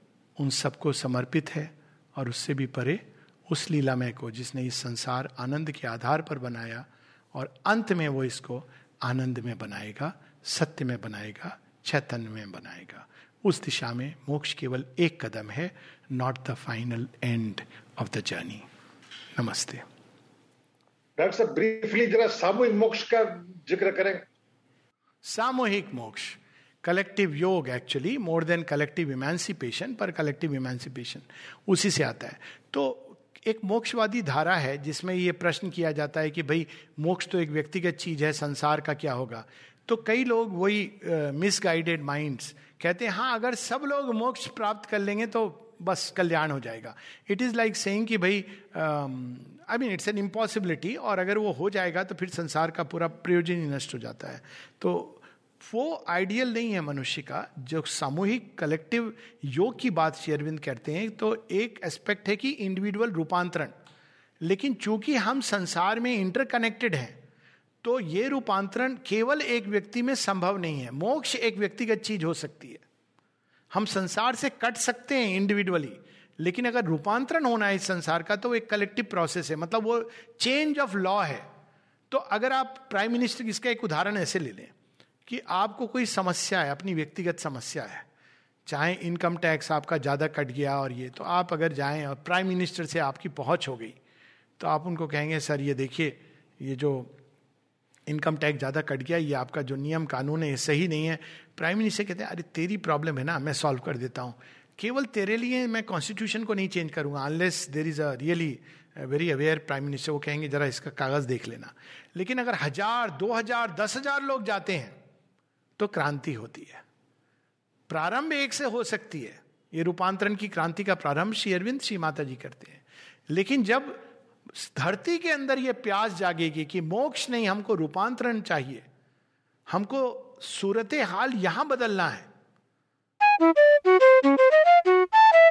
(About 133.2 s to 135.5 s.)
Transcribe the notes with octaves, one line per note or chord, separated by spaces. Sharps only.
G#5
E4
D5
F#4
C5
C#4
C5
D#5
F5
F#4
A5
E5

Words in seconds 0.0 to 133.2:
उन सबको समर्पित है और उससे भी परे उस लीलामय को जिसने इस संसार आनंद के आधार पर बनाया और अंत में वो इसको आनंद में बनाएगा, सत्य में बनाएगा, चैतन्य में बनाएगा। उस दिशा में मोक्ष केवल एक कदम है not the final end of the journey नमस्ते। डॉक्टर साहब ब्रीफली जरा सामूहिक मोक्ष का ज़िक्र करें। सामूहिक मोक्ष कलेक्टिव योग actually more than collective emancipation पर कलेक्टिव इमेंसिपेशन उसी से आता है। तो एक मोक्षवादी धारा है जिसमें ये प्रश्न किया जाता है कि भाई मोक्ष तो एक व्यक्तिगत चीज़ है संसार का क्या होगा? तो कई लोग वही मिसगाइडेड uh, माइंड्स कहते हैं हाँ अगर सब लोग मोक्ष प्राप्त कर लेंगे तो बस कल्याण हो जाएगा। इट इज़ लाइक सेइंग कि भाई I mean it's an impossibility और अगर वो हो जाएगा तो फिर संसार का पूरा प्रयोजन ही नष्ट हो जाता है। तो वो आइडियल नहीं है मनुष्य का, जो सामूहिक कलेक्टिव योग की बात श्री अरविंद कहते हैं तो एक एस्पेक्ट है कि इंडिविजुअल रूपांतरण। लेकिन चूँकि हम संसार में इंटरकनेक्टेड हैं तो ये रूपांतरण केवल एक व्यक्ति में संभव नहीं है। मोक्ष एक व्यक्तिगत चीज़ हो सकती है। हम संसार से कट सकते हैं इंडिविजुअली लेकिन अगर रूपांतरण होना है इस संसार का तो वो एक कलेक्टिव प्रोसेस है। मतलब वो चेंज ऑफ़ लॉ है। तो अगर आप प्राइम मिनिस्टर इसका एक उदाहरण ऐसे ले लें कि आपको कोई समस्या है, अपनी व्यक्तिगत समस्या है, चाहे इनकम टैक्स आपका ज़्यादा कट गया और ये तो आप अगर जाएँ और प्राइम मिनिस्टर से आपकी पहुँच हो गई तो आप उनको कहेंगे, सर, ये देखिए, ये जो इनकम टैक्स ज़्यादा कट गया, ये आपका जो नियम कानून है सही नहीं है। प्राइम मिनिस्टर कहते हैं, अरे, तेरी प्रॉब्लम है ना, मैं सॉल्व कर देता हूँ। केवल तेरे लिए मैं कॉन्स्टिट्यूशन को नहीं चेंज करूँगा unless there is a really very aware prime minister वो कहेंगे, जरा इसका कागज़ देख लेना। लेकिन अगर हज़ार, दो हज़ार, दस हज़ार लोग जाते हैं तो क्रांति होती है। प्रारंभ एक से हो सकती है। ये रूपांतरण की क्रांति का प्रारंभ श्री अरविंद, श्री माता जी करते हैं। लेकिन जब धरती के अंदर यह प्यास जागेगी कि मोक्ष नहीं, हमको रूपांतरण चाहिए। हमको सूरत हाल यहाँ बदलना है।